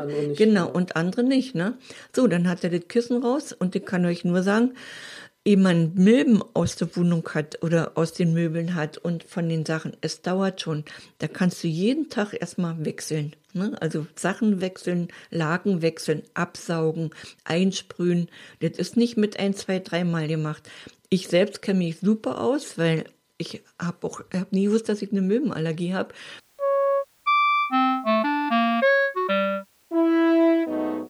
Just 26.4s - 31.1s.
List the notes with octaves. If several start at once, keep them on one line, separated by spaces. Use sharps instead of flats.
C#5
D6
C4
A3
D4
A#3
C#5
F#4
G3
E4
G#2 F#3 A3 B3 D#4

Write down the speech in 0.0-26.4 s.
reagieren genau, und andere nicht, ne? So, dann hat er das Kissen raus und ich kann euch nur sagen, ehe man Milben aus der Wohnung hat oder aus den Möbeln hat und von den Sachen, es dauert schon. Da kannst du jeden Tag erstmal wechseln. Ne? Also Sachen wechseln, Lagen wechseln, absaugen, einsprühen. Das ist nicht mit ein, zwei, dreimal gemacht. Ich selbst kenne mich super aus, weil ich habe auch hab nie gewusst, dass ich eine Milbenallergie habe.